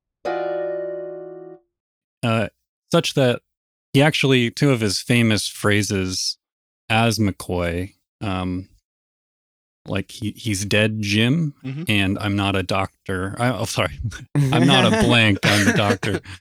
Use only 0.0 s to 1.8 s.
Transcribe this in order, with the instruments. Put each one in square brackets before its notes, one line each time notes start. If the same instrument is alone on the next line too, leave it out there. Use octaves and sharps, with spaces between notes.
[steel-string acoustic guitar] E3 F4 F#4 D5 D#5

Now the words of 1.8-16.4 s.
uh such that he actually two of his famous phrases as mccoy um like he, he's dead jim Mhm. and i'm not a doctor I, oh sorry i'm not a blank i'm the doctor